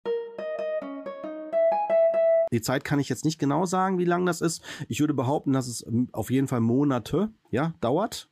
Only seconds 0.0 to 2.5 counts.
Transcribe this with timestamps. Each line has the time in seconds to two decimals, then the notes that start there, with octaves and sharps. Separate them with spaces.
0.05 A#4
0.38 D#5
0.59 D#5
0.82 C#4
1.06 C#5
1.23 D#4
1.52 E5
1.72 G#5
1.90 E5
2.14 E5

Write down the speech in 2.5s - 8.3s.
Die Zeit kann ich jetzt nicht genau sagen, wie lang das ist. Ich würde behaupten, dass es auf jeden Fall Monate ja, dauert.